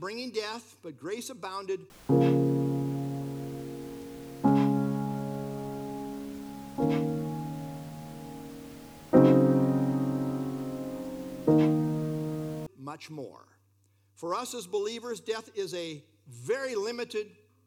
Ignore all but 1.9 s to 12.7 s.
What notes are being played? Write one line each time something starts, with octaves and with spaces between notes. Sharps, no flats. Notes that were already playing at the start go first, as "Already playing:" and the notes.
C#3 F3 A#3
C#3 G#3 C#4
D#3 A#3 C#4
C#3 F#3 C4 D#4
D#3 A#3 D#4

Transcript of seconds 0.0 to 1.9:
bringing death, but grace abounded